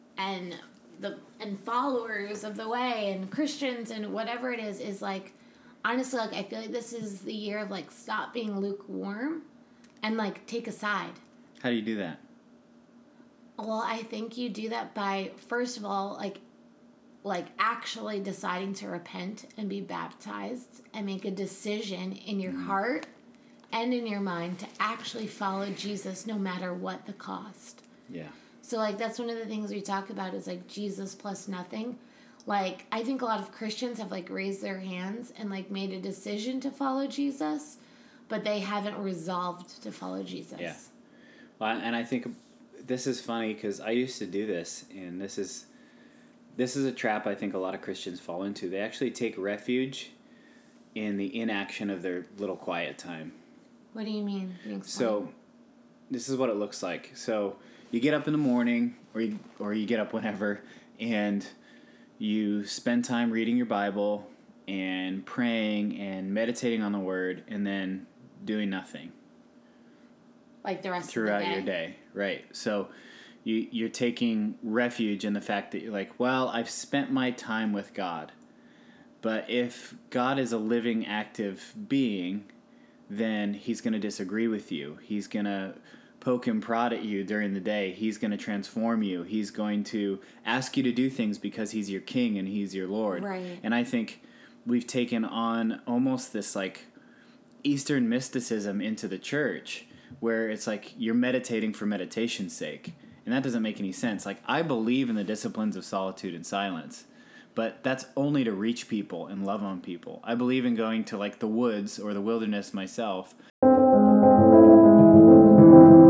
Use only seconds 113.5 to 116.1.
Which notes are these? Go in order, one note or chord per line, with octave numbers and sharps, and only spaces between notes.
C4
C4
G#3
G#3
C4
A2
E4
E4
G#3
E3
A2
C4
G#3
E3
C4
E3